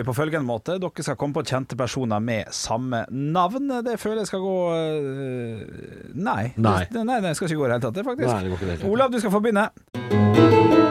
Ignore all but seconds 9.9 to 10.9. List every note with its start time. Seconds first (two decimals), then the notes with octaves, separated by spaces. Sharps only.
9.94 B2
10.11 D2 G#2 G#4
10.34 A#2 D#3 E4
10.51 E3 A4
10.71 D#4 E4